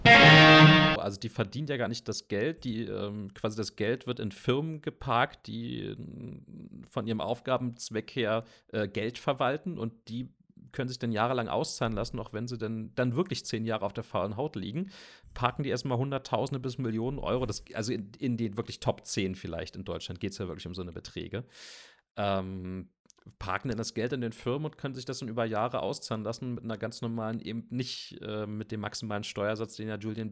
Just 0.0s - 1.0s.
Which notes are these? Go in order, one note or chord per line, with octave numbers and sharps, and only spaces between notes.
A#3
C#4
D#3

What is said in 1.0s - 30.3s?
Also die verdienen ja gar nicht das Geld, die ähm, quasi das Geld wird in Firmen geparkt, die äh, von ihrem Aufgabenzweck her äh, Geld verwalten und die können sich dann jahrelang auszahlen lassen, auch wenn sie dann, dann wirklich zehn Jahre auf der faulen Haut liegen. Parken die erstmal Hunderttausende bis Millionen Euro. Das, also in, in den wirklich Top 10 vielleicht in Deutschland geht es ja wirklich um so eine Beträge. Ähm, parken dann das Geld in den Firmen und können sich das dann über Jahre auszahlen lassen mit einer ganz normalen, eben nicht äh, mit dem maximalen Steuersatz, den ja Julian